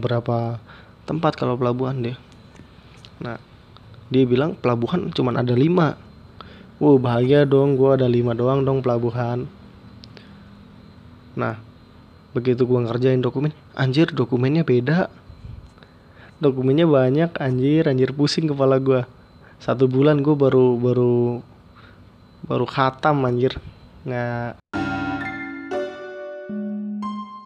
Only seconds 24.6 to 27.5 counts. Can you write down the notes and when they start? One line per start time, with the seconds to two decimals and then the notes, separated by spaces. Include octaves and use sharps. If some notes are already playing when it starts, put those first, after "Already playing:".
24.74 C#2 G2 C#4 E4 F6
25.21 A6 C7
25.71 F#4 D5
26.49 G#3
27.02 C6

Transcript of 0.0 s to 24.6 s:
berapa tempat kalau pelabuhan deh. Nah, dia bilang pelabuhan cuma ada lima. Wah bahagia dong, gue ada lima doang dong pelabuhan. Nah, begitu gue ngerjain dokumen, anjir dokumennya beda. Dokumennya banyak, anjir, anjir pusing kepala gue. Satu bulan gue baru baru baru khatam anjir nggak